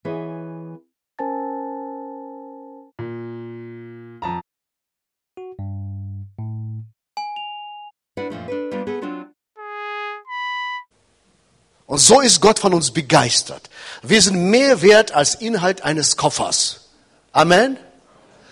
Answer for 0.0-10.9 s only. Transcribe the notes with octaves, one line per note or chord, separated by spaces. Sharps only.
E3 B3 G#4 C#5 D#5
C#4 A#4 C5 G#5 A5 A6
A#2
F2 A5 A#5
F#4
G2
A2
G#5
F7
D4 E4 B4 D5 F#5
F#2 A#2 F3 A3
D4 A4 B4
G3 A#3 B3 D4 F4
B3 G#4 A4
F#3 C4 D4 F4 F#4
G#4
B5